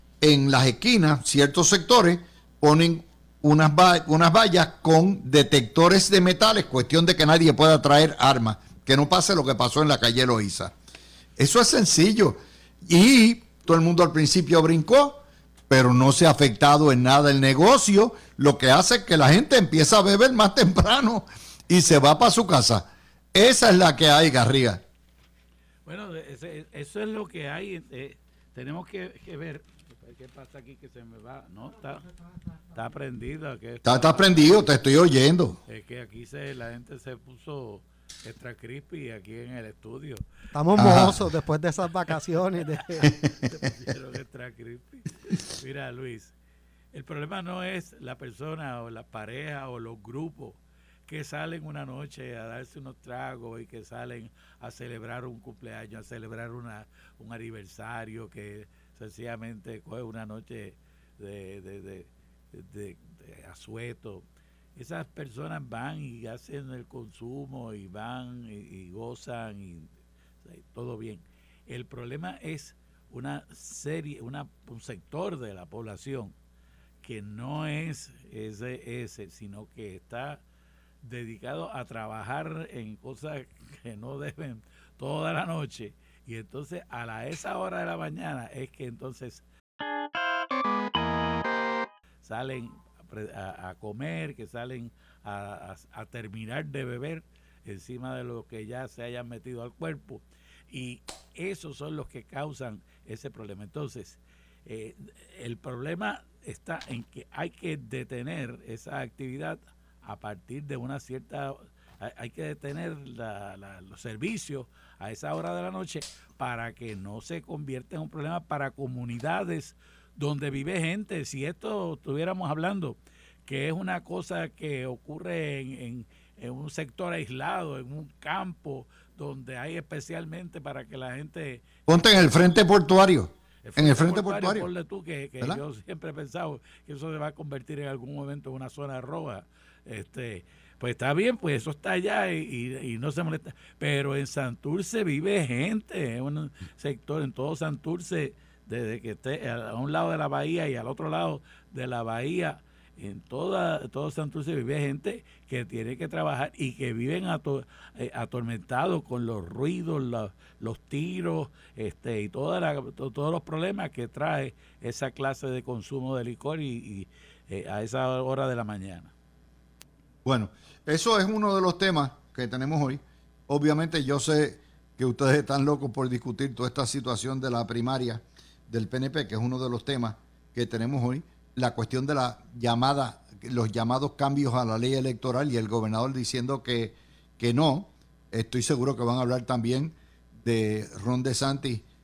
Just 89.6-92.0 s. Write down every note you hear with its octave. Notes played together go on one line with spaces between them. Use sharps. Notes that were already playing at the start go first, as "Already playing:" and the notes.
D4 G#4
E4 C5 F5
C4 C#5 D5 D6
G#3 B3
E2 A#3 D#5 G#5 B5
A#3 G4 C5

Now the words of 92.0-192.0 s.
salen a, comer, que salen a, terminar de beber encima de lo que ya se hayan metido al cuerpo. Y esos son los que causan ese problema. Entonces, eh, el problema está en que hay que detener esa actividad a partir de una cierta hay que detener los servicios a esa hora de la noche para que no se convierta en un problema para comunidades donde vive gente. Si esto estuviéramos hablando que es una cosa que ocurre en, un sector aislado, en un campo donde hay especialmente para que la gente... Ponte en el frente portuario. en el frente portuario. Ponle tú que, yo siempre he pensado que eso se va a convertir en algún momento en una zona roja. Este, pues está bien, pues eso está allá y, no se molesta. Pero en Santurce vive gente, en un sector, en todo Santurce, desde que esté a un lado de la bahía y al otro lado de la bahía, en toda, todo Santurce vive gente que tiene que trabajar y que viven eh, atormentados con los ruidos, los, tiros este, y toda todos los problemas que trae esa clase de consumo de licor y, eh, a esa hora de la mañana. Bueno, eso es uno de los temas que tenemos hoy. Obviamente yo sé que ustedes están locos por discutir toda esta situación de la primaria del PNP, que es uno de los temas que tenemos hoy. La cuestión de la llamada, los llamados cambios a la ley electoral y el gobernador diciendo que, que no. Estoy seguro que van a hablar también de Ron DeSantis